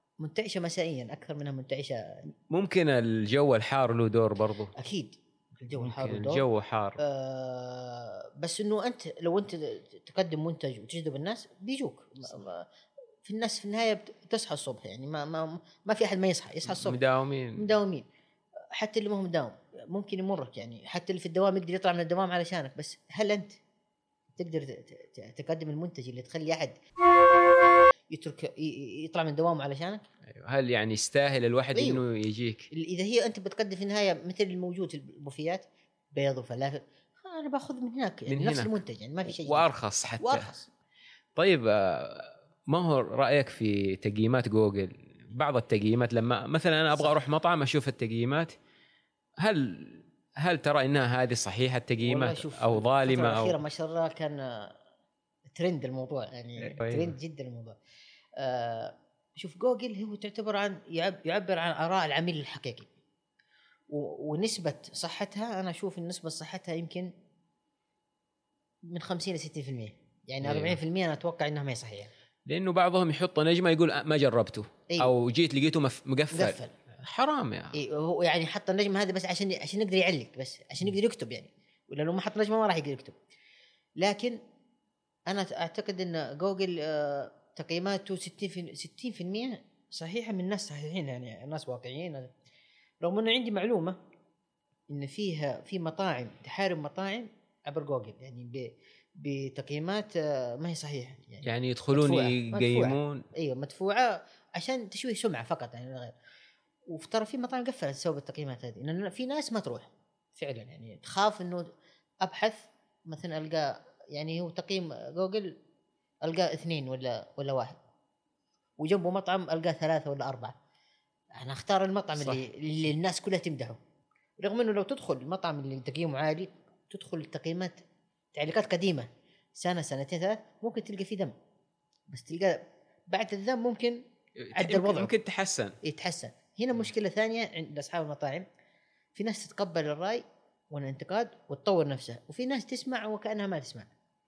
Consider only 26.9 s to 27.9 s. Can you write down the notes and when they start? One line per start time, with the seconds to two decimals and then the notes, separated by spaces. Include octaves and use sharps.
26.97 F4 C#6
27.12 C5
27.26 F4
27.41 C5
27.56 F4 C#6
27.70 C5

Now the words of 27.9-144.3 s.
يترك يطلع من دوامه علشانك؟ أيوه. هل يعني يستاهل الواحد أيوه. إنه يجيك إذا هي أنت بتقدم في النهاية مثل الموجود في البوفيات بيض وفلافل أنا باخذ من هناك يعني من نفس هناك. المنتج يعني ما في شيء وأرخص حتى وأرخص طيب آه، ما هو رأيك في تقييمات جوجل بعض التقييمات لما مثلا أنا أبغى صح. أروح مطعم أشوف التقييمات هل هل ترى إنها هذه صحيحة التقييمات أو ظالمة أو ما شاء الله كان ترند الموضوع يعني أيوة. ترند جدا الموضوع. آه شوف جوجل هو تعتبر عن يعب يعبر عن آراء العميل الحقيقي. ونسبة صحتها أنا أشوف إن نسبة صحتها يمكن من 50 ل 60% يعني أيوة. 40% أنا أتوقع إنها ما هي صحيحة. لأنه بعضهم يحط نجمة يقول ما جربته. أيوة. أو جيت لقيته مقفل. مقفل. حرام إيه هو يعني حط النجمة هذه بس عشان عشان يقدر يعلق بس عشان يقدر يكتب يعني. ولا لو ما حط نجمة ما راح يقدر يكتب. لكن أنا أعتقد إن جوجل آه، تقييماته 60 في 60% صحيحة من ناس صحيحين يعني ناس واقعيين. رغم إنه عندي معلومة إن فيها في مطاعم تحارب مطاعم عبر جوجل يعني ب- بتقييمات آه، ما هي صحيحة. يعني, يعني يدخلون مدفوعة. يقيمون؟ إيوه مدفوعة عشان تشويه سمعة فقط يعني غير. وترى في مطاعم قفلت بسبب التقييمات هذه لأن في ناس ما تروح فعلا يعني تخاف إنه أبحث مثلا ألقى يعني هو تقييم جوجل القى اثنين ولا ولا واحد. وجنبه مطعم ألقاه ثلاثة ولا أربعة. أنا أختار المطعم صح. اللي, اللي الناس كلها تمدحه. رغم إنه لو تدخل المطعم اللي تقييمه عالي تدخل التقييمات تعليقات قديمة سنة سنتين ثلاث ممكن تلقى فيه دم بس تلقى بعد الذم ممكن عدل وضعه. ممكن تحسن. يتحسن. هنا مشكلة ثانية عند أصحاب المطاعم. في ناس تتقبل الرأي والانتقاد وتطور نفسها وفي ناس تسمع وكأنها ما تسمع.